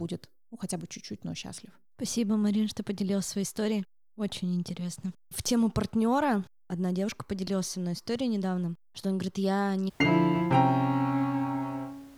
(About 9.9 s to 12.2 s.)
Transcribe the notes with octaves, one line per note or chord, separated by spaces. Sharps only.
D3 F3 E4 C7 F7
C3 C#4 G5 A#5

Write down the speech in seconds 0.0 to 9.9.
будет, ну, хотя бы чуть-чуть, но счастлив. Спасибо, Марин, что поделилась своей историей. Очень интересно. В тему партнера одна девушка поделилась со мной историей недавно, что он говорит, я не